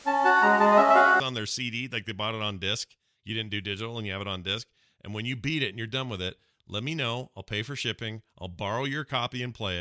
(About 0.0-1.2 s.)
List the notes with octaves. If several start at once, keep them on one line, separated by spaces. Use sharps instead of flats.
C#4 A5
F#4 A5
G#3 A#5
G#3 A5
D#5
C#4 E5
E5
F#4 F5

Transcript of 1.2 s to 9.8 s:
on their CD, like they bought it on disc, you didn't do digital and you have it on disc, and when you beat it and you're done with it, let me know. I'll pay for shipping. I'll borrow your copy and play